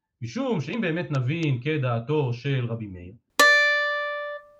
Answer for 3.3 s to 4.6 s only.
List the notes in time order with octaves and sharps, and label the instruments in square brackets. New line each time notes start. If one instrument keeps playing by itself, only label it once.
[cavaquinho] D5